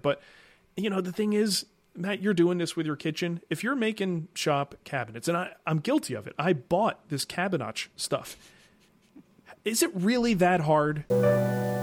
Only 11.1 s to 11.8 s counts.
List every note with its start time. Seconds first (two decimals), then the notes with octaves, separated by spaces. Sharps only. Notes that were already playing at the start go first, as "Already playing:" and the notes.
Already playing: B2 G3 B3 B4
11.23 D5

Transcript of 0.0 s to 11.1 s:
But you know, the thing is, Matt, you're doing this with your kitchen. If you're making shop cabinets, and I, I'm guilty of it, I bought this Cabinotch stuff. Is it really that hard?